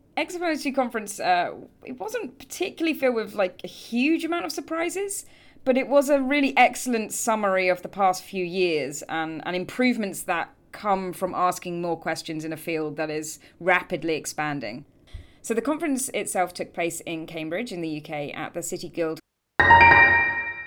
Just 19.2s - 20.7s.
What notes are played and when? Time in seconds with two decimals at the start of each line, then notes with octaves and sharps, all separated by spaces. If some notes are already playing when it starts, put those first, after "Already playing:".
19.60 A#6
19.70 A#5
19.81 D7
19.91 A#6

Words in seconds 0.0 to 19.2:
Exoplanets 2 conference, uh, it wasn't particularly filled with like a huge amount of surprises, but it was a really excellent summary of the past few years and, and improvements that come from asking more questions in a field that is rapidly expanding. So the conference itself took place in Cambridge in the UK at the City Guild